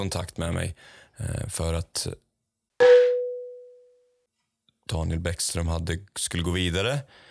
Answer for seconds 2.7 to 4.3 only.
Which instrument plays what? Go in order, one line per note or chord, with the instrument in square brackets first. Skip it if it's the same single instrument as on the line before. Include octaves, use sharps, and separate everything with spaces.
[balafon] B4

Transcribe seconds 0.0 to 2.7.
kontakt med mig eh, för att